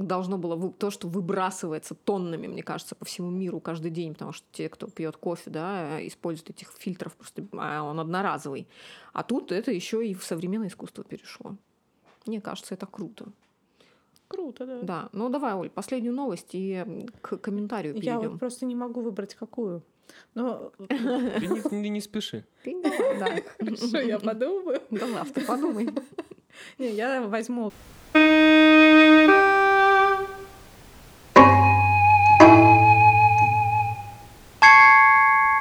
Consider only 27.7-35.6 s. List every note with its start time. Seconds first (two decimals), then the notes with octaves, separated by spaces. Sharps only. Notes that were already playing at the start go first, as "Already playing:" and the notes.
28.15 D#4
29.28 G4
31.36 G2 G3 C4 C#4 G#5
32.40 A2 D#4 E4 G5
34.62 A5 C#6 G#6 C7 C#7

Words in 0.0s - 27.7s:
должно было, то, что выбрасывается тоннами, мне кажется, по всему миру каждый день, потому что те, кто пьет кофе, да, используют этих фильтров просто, а он одноразовый. А тут это еще и в современное искусство перешло. Мне кажется, это круто. Круто, да. Да. Ну давай, Оль, последнюю новость и к комментарию Я перейдем. вот просто не могу выбрать какую. Но Ты не, ты не спеши. Ты давай, да. хорошо, я подумаю. Да завтра подумай. Не, я возьму